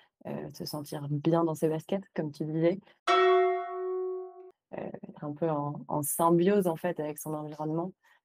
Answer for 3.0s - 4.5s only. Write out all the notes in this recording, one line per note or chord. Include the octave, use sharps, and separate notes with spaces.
F#4 F5 C#6 E6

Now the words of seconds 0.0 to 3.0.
se sentir bien dans ses baskets, comme tu disais,